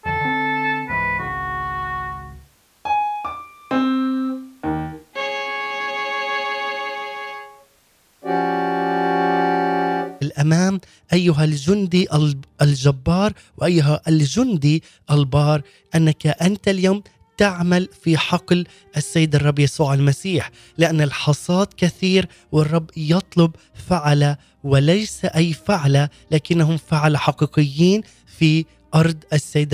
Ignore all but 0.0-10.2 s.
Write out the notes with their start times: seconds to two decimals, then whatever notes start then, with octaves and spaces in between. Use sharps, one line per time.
0.05 F2 D3 A4
0.21 D3 C4
0.89 C#2 G#2 E3 B4
1.19 G#1 C#2 F#4
2.85 G#5
3.25 D6
3.71 C4
4.63 D#2
5.16 G#4 C#5
8.24 F3 C#4 F#4 G4 D5